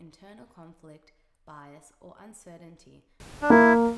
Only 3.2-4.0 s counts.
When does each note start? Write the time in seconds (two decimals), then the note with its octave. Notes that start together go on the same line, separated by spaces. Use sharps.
3.42 D4
3.50 A#3 E4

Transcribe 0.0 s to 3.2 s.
internal conflict, bias, or uncertainty